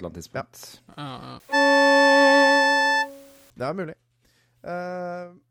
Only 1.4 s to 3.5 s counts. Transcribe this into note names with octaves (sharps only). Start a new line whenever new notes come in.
C#4 A5